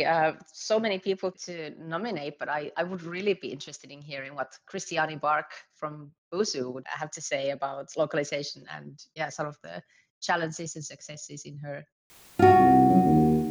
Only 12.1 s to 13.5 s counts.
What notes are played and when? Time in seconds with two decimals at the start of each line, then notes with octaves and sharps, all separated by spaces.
12.39 F4 F#4
12.59 C2
12.89 F#2
13.05 D#2